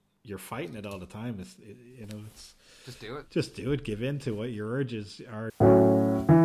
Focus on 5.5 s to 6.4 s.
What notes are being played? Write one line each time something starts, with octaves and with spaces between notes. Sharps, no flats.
A2 F#3 C#4 F#4
E3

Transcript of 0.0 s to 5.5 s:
you're fighting it all the time. It's you know it's Just do it. just do it. Give in to what your urges are.